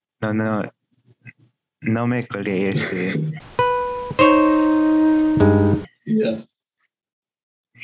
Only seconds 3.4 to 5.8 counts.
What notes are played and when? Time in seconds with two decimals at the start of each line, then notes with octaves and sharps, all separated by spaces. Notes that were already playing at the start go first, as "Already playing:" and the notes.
3.59 B4
4.19 D#4 C5 C#5
5.40 G2 G#3